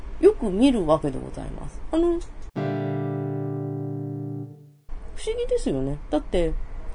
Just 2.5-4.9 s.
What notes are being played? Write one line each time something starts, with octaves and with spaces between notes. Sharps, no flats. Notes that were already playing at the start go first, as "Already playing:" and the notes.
A#2 D3 G3 G4 E5 F5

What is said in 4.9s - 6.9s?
不思議ですよね。だって、